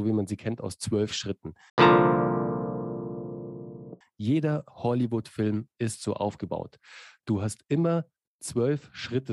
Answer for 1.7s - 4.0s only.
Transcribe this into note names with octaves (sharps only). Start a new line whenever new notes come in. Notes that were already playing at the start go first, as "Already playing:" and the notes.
C2 A#2 D3 F3 A5 A#5